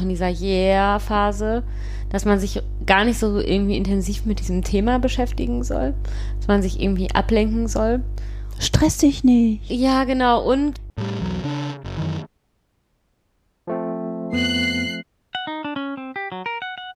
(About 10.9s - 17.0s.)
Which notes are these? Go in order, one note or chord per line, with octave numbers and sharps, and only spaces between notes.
A2 G3
B1 E2 F#3
C#3 D4
F#1
F#2 D#3 E3
F3 A3 C4
F2 B3 F#6 C7
F#5
D#4
D4
C#4
C4
G4
F#3
A#4
F#5
F#5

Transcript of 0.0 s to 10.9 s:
in dieser Yeah-Phase, dass man sich gar nicht so irgendwie intensiv mit diesem Thema beschäftigen soll, dass man sich irgendwie ablenken soll. Stress dich nicht. Ja, genau. Und